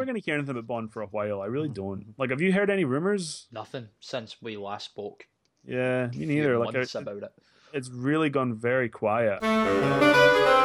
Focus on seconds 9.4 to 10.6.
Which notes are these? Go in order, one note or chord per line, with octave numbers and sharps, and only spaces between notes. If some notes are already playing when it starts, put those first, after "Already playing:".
A3
G2
C#3
D4
B4
G#4
C4